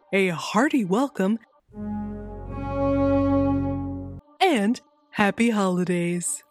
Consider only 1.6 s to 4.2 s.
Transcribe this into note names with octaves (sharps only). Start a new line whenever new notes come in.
F#1 F#2 C#3 G#3
C#4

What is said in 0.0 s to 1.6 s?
a hearty welcome